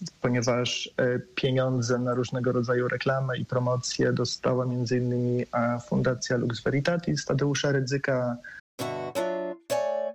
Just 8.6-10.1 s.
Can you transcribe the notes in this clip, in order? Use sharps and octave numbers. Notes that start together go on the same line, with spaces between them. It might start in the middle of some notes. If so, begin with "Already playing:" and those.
G2 B2 D3 F#4 E5
F#3 D4 F4 E5
A3 C#5 D5 G#5